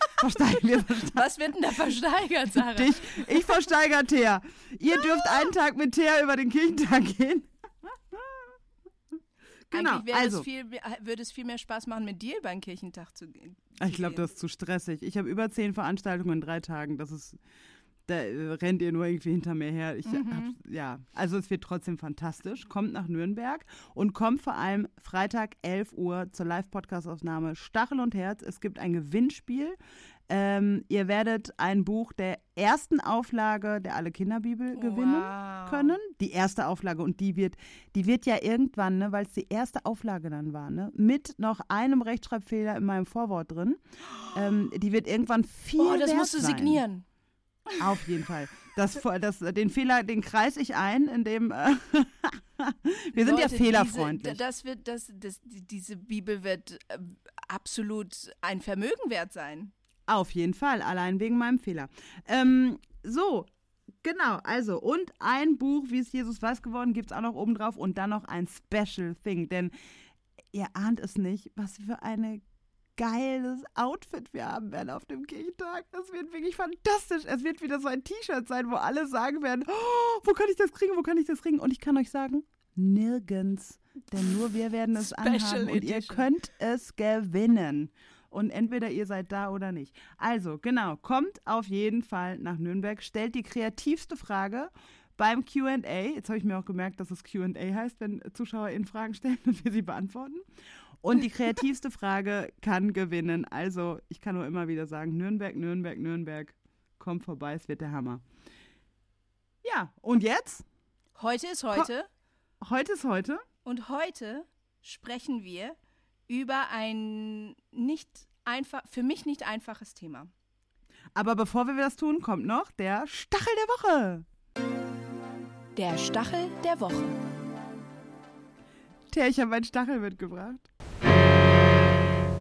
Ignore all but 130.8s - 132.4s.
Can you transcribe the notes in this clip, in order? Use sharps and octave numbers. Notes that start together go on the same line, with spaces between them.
F#2 C#3 F3